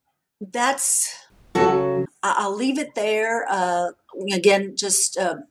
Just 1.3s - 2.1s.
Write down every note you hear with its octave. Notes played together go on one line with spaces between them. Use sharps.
C#3 F#3 F#4 A4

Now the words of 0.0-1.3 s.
that's